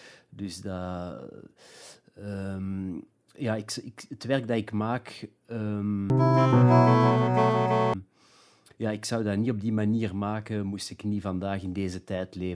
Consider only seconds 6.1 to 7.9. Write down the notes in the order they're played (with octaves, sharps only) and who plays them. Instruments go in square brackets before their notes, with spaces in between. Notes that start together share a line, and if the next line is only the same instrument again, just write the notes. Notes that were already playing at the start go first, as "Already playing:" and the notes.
Already playing: [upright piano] C3 D#3
[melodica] E4
C4
[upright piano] B2 [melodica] F#3
[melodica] E4
A3
F#3
F#3
A3
F#3
A3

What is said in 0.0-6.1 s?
dus dat... Um, ja, ik, ik, het werk dat ik maak...